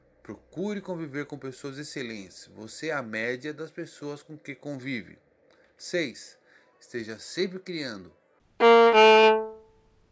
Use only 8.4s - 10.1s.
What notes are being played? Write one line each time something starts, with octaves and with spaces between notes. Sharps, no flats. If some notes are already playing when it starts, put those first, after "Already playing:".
A#3
A3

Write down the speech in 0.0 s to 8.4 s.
Procure conviver com pessoas excelentes. Você é a média das pessoas com que convive. 6. Esteja sempre criando,